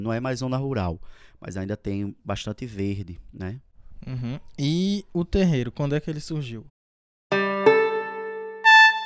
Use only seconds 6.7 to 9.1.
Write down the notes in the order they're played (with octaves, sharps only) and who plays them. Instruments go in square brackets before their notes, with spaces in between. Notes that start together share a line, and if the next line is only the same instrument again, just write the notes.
[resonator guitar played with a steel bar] G3
A4
[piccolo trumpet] A5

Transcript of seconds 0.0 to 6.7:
Não é mais zona rural, mas ainda tem bastante verde, né? Uhum. E o terreiro, quando é que ele surgiu?